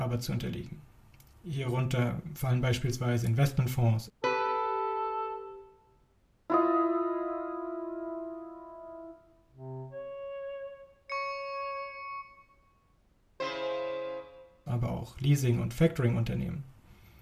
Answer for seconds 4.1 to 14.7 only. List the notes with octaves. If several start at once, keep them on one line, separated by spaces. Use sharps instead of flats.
G4 A4 B4
E4 F4 D#5
C3
C#5
C#5 C#6 C#7
C#3 E4 C5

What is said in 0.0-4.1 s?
aber zu unterliegen. Hierunter fallen beispielsweise Investmentfonds,